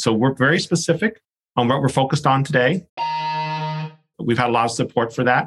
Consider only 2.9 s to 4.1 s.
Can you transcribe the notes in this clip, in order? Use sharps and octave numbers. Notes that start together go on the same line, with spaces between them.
D#3 A#5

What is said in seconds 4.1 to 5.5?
We've had a lot of support for that.